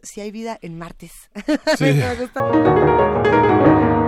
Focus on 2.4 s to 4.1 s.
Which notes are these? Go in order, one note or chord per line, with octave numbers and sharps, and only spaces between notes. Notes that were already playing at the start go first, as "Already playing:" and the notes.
Already playing: A#2 C#5
A#3 D#4
D#2 F#4
G#4
D#2 A#4
G#3 C#5
A#2
G#4
G#2 A#4
G#4
G#2 F#4
C#4
D#2 D#4
A#3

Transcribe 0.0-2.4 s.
si hay vida en martes. Me gusta